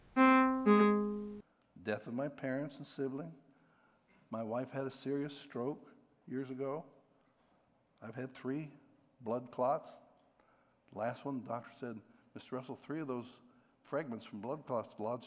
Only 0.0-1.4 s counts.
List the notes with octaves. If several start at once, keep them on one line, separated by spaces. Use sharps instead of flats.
C4
G#3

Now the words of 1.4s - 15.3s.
Death of my parents and sibling. My wife had a serious stroke years ago. I've had three blood clots. Last one, the doctor said, Mr. Russell, three of those fragments from blood clots lodged